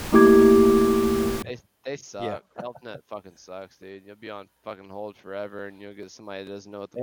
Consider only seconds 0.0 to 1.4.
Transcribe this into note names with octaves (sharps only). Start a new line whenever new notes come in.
A3 A#3 E4 G4 D6 G#6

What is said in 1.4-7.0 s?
They they suck. HealthNet fucking sucks, dude. You'll be on fucking hold forever, and you'll get somebody that doesn't know what the